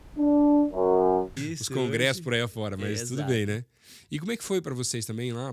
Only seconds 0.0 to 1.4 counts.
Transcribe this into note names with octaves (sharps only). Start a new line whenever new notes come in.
D4
F#2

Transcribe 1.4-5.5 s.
os congressos hoje. por aí afora, mas tudo Exato. bem, né? E como é que foi para vocês também lá?